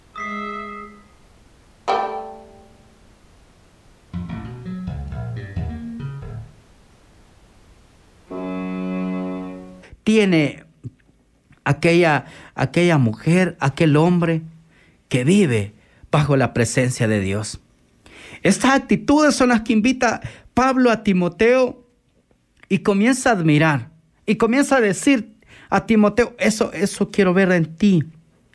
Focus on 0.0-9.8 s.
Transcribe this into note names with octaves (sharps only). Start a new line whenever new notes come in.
G#3 E5 D#6 B6 C7
G3 A3 G5
F2
A1
B2
F#3
C#2
A#1
G2
D#2
A#3
C#3
D1
F#2 F#3